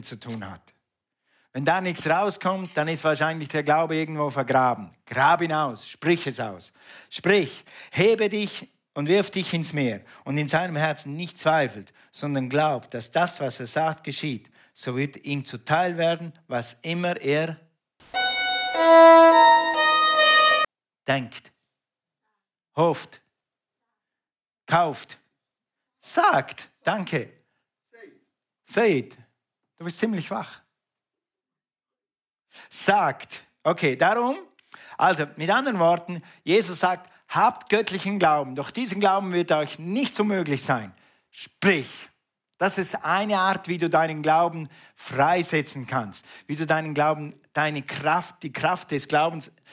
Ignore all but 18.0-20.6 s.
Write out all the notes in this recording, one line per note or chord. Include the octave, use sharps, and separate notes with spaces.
F#5
E4
A#5
D#5
D5 D#5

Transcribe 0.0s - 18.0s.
zu tun hat. Wenn da nichts rauskommt, dann ist wahrscheinlich der Glaube irgendwo vergraben. Grab ihn aus, sprich es aus. Sprich, hebe dich und wirft dich ins Meer und in seinem Herzen nicht zweifelt, sondern glaubt, dass das, was er sagt, geschieht, so wird ihm zuteil werden, was immer er